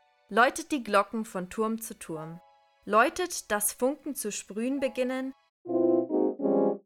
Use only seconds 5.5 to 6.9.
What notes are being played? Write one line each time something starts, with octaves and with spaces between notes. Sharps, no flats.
B2 C4 E4 F4
G#3 A#3 C4 D#4 F#4 G#4
F3 G3 G#3 C4 C#4